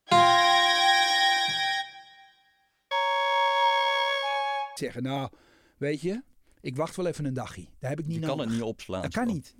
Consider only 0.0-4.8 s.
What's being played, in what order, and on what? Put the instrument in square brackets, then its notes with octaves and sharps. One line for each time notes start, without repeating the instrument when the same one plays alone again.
[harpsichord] F4 [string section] G5 G#6 A#6
[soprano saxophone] C#5 [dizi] A#5
[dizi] G#5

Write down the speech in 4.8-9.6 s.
zeggen, nou weet je, ik wacht wel even een dagje. Daar heb ik niet Je nodig. kan het niet opslaan. Dat kan niet.